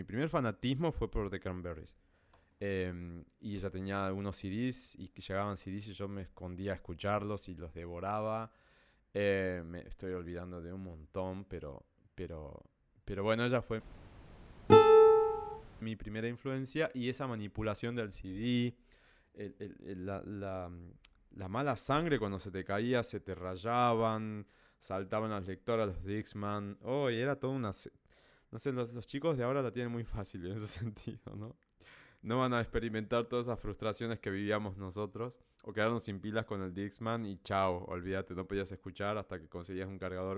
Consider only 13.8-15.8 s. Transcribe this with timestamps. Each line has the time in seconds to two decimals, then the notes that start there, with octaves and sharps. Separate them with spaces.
14.70 G#4 A4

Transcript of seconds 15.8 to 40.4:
mi primera influencia y esa manipulación del CD, la, la, la, mala sangre cuando se te caía, se te rayaban, saltaban las lectoras, los Dixman. Oh, y era todo una... No sé, los, chicos de ahora la tienen muy fácil en ese sentido, ¿no? No van a experimentar todas esas frustraciones que vivíamos nosotros. O quedarnos sin pilas con el Dixman y chao, olvídate, no podías escuchar hasta que conseguías un cargador